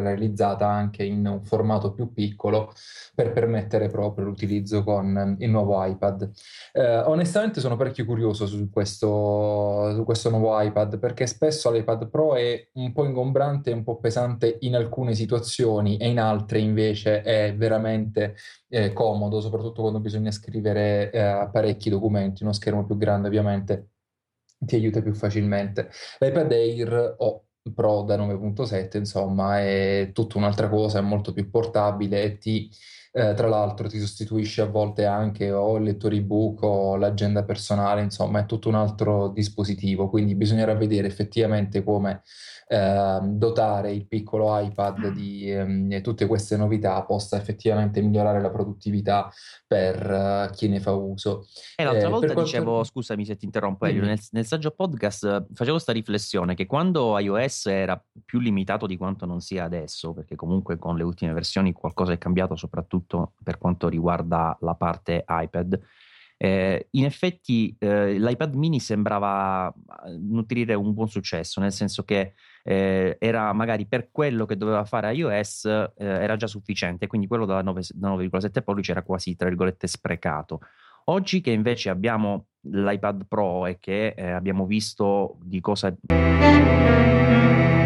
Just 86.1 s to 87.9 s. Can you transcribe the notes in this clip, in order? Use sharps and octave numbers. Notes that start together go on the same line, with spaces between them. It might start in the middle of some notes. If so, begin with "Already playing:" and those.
Already playing: E2 C3 E3
D4
A#3
A#3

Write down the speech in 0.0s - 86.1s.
realizzata anche in un formato più piccolo per permettere proprio l'utilizzo con il nuovo iPad. Eh, onestamente sono parecchio curioso su questo, su questo nuovo iPad perché spesso l'iPad Pro è un po' ingombrante un po' pesante in alcune situazioni e in altre invece è veramente eh, comodo, soprattutto quando bisogna scrivere eh, parecchi documenti, uno schermo più grande ovviamente ti aiuta più facilmente. L'iPad Air o Pro da 9.7 insomma è tutta un'altra cosa, è molto più portabile e ti eh, tra l'altro ti sostituisce a volte anche o il lettore ebook o l'agenda personale, insomma è tutto un altro dispositivo, quindi bisognerà vedere effettivamente come eh, dotare il piccolo iPad di eh, tutte queste novità possa effettivamente migliorare la produttività per uh, chi ne fa uso. E l'altra eh, volta dicevo, quanto... scusami se ti interrompo, Elio, mm. nel, nel, saggio podcast eh, facevo questa riflessione che quando iOS era più limitato di quanto non sia adesso, perché comunque con le ultime versioni qualcosa è cambiato soprattutto soprattutto per quanto riguarda la parte iPad. Eh, in effetti eh, l'iPad mini sembrava eh, nutrire un buon successo, nel senso che eh, era magari per quello che doveva fare iOS eh, era già sufficiente, quindi quello da, 9, da 9,7 pollici era quasi tra virgolette sprecato. Oggi che invece abbiamo l'iPad Pro e che eh, abbiamo visto di cosa